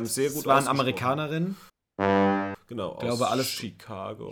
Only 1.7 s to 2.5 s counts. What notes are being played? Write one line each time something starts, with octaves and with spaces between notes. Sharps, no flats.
G2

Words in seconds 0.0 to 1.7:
haben's sehr gut es waren. Amerikanerinnen.